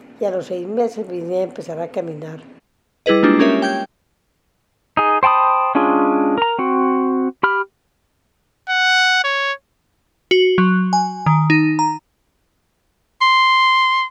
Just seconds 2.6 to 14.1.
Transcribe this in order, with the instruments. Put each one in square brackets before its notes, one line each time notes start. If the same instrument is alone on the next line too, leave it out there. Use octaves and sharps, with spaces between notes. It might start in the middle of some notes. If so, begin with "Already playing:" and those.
[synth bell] G3 E4 G#4 B4 D#5
G#3 A#3 D4 F4 G4
C#4 G4 A#4 C#5 E5
G5 G6 G#6
[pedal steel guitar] D#4 G#4
C5 G5 A5 B5 D#6
G#3 C#4 D4 F4 G#4
A#4 A#5
C4 F#4
G4 B5 F6
[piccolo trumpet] F#5
C#5
[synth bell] F#4
F#3
G#5
D#3
D#4
A#5
[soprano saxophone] C6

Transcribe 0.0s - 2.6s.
Y a los seis meses vine a empezar a caminar